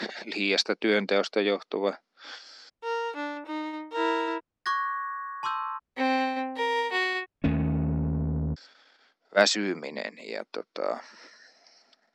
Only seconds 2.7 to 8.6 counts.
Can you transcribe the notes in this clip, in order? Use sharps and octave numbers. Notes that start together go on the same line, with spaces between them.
A#4
D4
D#4
E4 A#4
C#6 D6 F#6 G#6 A#6
A5 C6 D6 E6 G6
C4
A#4
F#4
D#2 D#3 A3 C#4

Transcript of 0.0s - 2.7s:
liiasta työnteosta johtuva